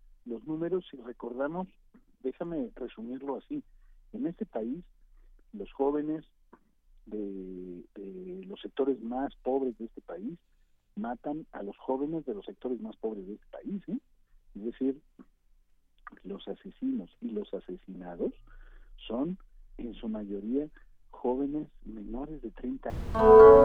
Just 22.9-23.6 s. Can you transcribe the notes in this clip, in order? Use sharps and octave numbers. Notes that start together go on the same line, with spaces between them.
A3 B3
C#4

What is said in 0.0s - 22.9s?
los números y recordamos, déjame resumirlo así, en este país los jóvenes de, los sectores más pobres de este país matan a los jóvenes de los sectores más pobres de este país, ¿eh? es decir, los asesinos y los asesinados son en su mayoría jóvenes menores de 30